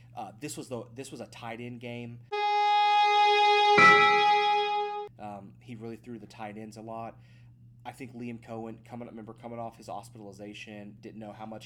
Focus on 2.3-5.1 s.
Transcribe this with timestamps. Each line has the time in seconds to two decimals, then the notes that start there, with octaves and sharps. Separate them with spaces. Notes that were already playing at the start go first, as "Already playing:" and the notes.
2.32 G#4
3.78 E6 B6 D7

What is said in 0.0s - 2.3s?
Uh, this was the this was a tight end game.